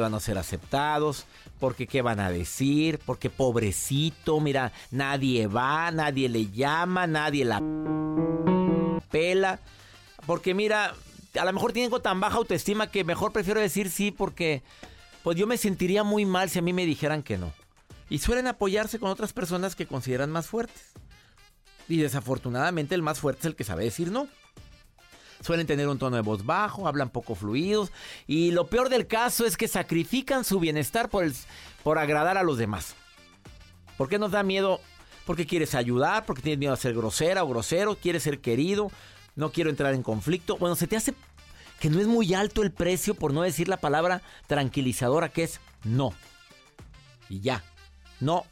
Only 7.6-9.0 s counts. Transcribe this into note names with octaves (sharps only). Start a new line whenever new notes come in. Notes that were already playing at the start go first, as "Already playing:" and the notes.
Already playing: D#3
D#3
E3
F#3
E3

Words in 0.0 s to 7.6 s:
a no ser aceptados, porque qué van a decir, porque pobrecito, mira, nadie va, nadie le llama, nadie la